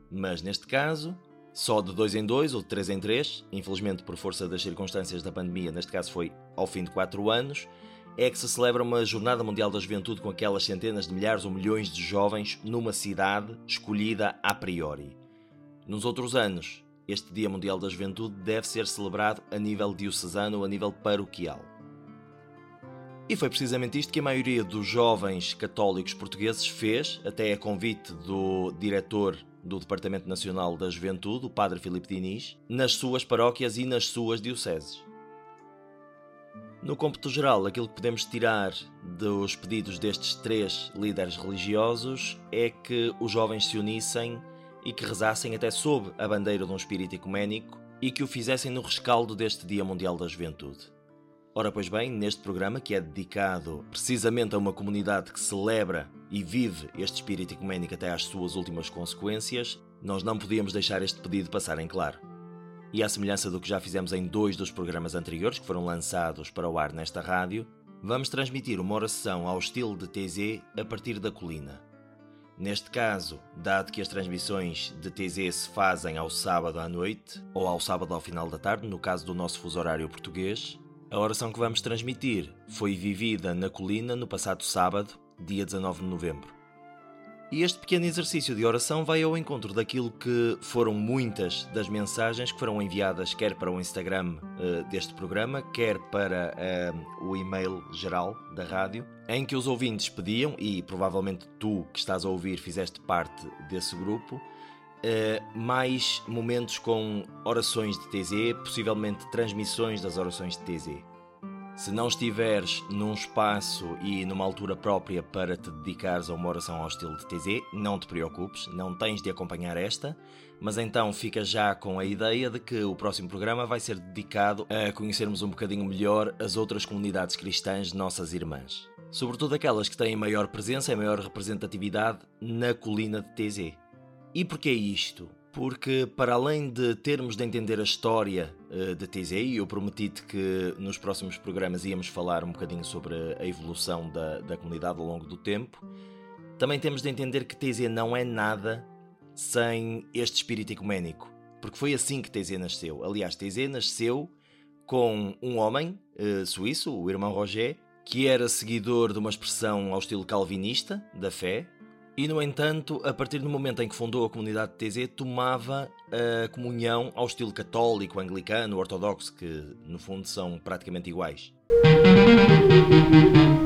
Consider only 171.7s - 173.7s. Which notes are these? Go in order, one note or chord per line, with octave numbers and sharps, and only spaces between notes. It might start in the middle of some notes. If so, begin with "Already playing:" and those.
Already playing: A#4
D#3
F#3
G3
A#3
G3
D#3 G4
G4
D#3 F#4
D#3 D#4
D#3 D#4
F#4
D3 D#4